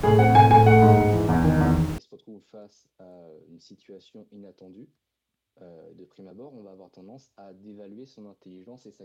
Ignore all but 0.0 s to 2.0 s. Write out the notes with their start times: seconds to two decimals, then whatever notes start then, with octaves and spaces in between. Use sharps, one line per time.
0.03 A2 G#4
0.19 C4 F#5
0.35 A2 G#5
0.50 A2 G#5
0.66 A3 F#5
0.82 G#2
0.97 G#2
1.13 E3
1.29 E2
1.44 D#3
1.60 E2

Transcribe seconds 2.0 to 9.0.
se retrouvent face à une situation inattendue, euh, de prime abord, on va avoir tendance à dévaluer son intelligence et sa